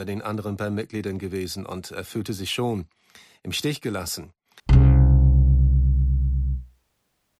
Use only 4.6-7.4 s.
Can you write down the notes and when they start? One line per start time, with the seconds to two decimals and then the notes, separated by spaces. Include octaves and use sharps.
4.69 C2 C#3